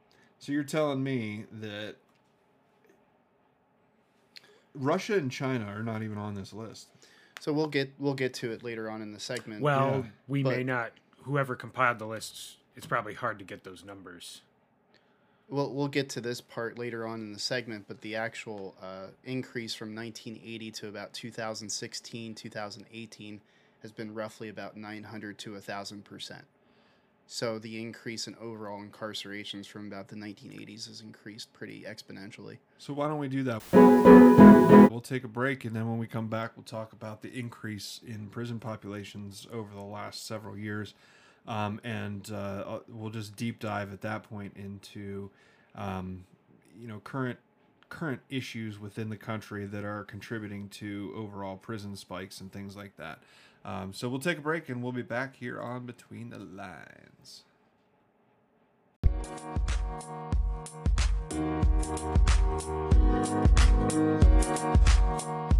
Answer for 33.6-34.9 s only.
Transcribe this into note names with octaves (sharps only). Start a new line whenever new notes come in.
F#3 B3 G#4 B4
F#3 B3 G#4 B4
E3 G#3 B3 F#4 B4
E3 G#3 B3 F#4 B4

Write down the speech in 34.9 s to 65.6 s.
We'll take a break, and then when we come back, we'll talk about the increase in prison populations over the last several years, um, and uh, we'll just deep dive at that point into, um, you know, current current issues within the country that are contributing to overall prison spikes and things like that. Um, so we'll take a break, and we'll be back here on Between the Lines.